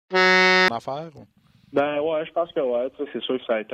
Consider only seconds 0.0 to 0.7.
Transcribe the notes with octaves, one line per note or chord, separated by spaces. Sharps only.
F#3